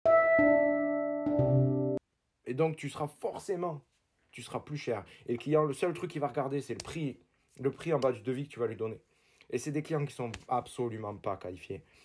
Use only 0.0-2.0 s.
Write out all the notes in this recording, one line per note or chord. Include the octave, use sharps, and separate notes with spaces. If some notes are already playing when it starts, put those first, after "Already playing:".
E5
D4
D4
C3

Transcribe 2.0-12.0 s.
Et donc, tu seras forcément, tu seras plus cher. Et le client, le seul truc qu'il va regarder, c'est le prix, le prix en bas du devis que tu vas lui donner. Et c'est des clients qui sont absolument pas qualifiés.